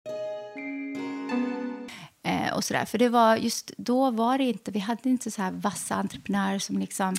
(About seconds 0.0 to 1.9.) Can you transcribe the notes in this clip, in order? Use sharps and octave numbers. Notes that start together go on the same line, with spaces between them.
G#4 D#5
C#4 C7 D7
G#3 F#4 A#4
B3 A5